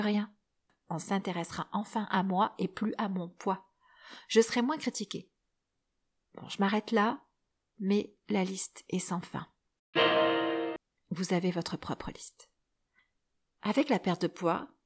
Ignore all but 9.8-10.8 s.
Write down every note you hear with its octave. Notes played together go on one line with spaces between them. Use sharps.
E4 F4 A#4 C5 D5 D#5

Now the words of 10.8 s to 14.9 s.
Vous avez votre propre liste. Avec la perte de poids